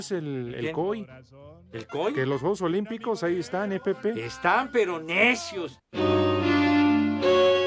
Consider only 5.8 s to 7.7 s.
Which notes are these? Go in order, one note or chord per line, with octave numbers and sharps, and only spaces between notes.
G2 F#3 D#4
D4 F4
A3
C#4 F#4 C#5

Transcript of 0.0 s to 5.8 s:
es el, el. COI. ¿El COI? Que los Juegos Olímpicos ahí están, ¿eh, Pepe? Están pero necios.